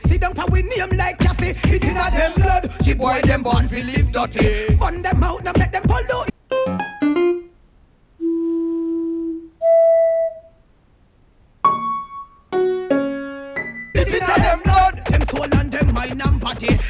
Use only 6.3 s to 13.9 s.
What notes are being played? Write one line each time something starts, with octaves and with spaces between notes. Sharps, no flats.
C5
F#2
G#5
D4
F4
E4
E5
C#6
F#4
C#4
B6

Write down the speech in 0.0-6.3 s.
See them for we name like Cassie. It's in a them blood. The boy them born fi live dirty. Burn them out, now make them pollute.